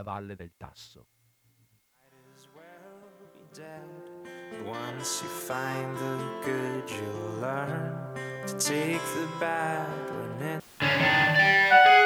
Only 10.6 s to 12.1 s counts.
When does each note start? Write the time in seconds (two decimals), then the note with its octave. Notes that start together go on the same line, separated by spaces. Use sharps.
10.82 D3 C#4
11.00 D#3 D4
11.35 D5 G5
11.71 F#5
11.86 G#4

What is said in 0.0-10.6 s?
valle del Tasso. Once you find the good, you'll learn to take the bad when